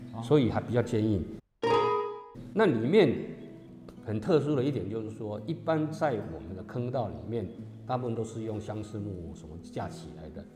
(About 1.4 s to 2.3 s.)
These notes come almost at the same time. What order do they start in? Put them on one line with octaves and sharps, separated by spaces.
A#4 A#5 G#4 B5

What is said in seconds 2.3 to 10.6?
那里面很特殊的一点就是说，一般在我们的坑道里面，大部分都是用相思木什么架起来的。